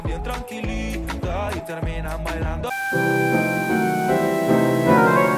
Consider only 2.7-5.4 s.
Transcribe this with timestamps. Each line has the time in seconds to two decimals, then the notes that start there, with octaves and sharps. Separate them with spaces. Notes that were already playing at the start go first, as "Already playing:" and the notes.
Already playing: G5
2.92 C3 E3 G3 C4
3.31 F3 A3 C4 D#4
3.69 D#3 F#3 A3 F#5
4.08 E3 G3 C4 E5
4.47 C3 E3 A3 C4 D#4
4.86 D3 F3 A3 C#4 F#4 B4
4.96 A#4
5.06 C5
5.15 C#5